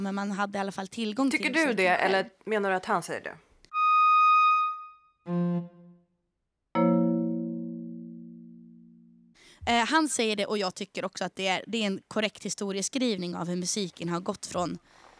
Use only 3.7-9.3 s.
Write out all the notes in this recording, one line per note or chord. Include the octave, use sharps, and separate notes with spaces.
D#6
F3
F3 A#3 E4 C5 C#5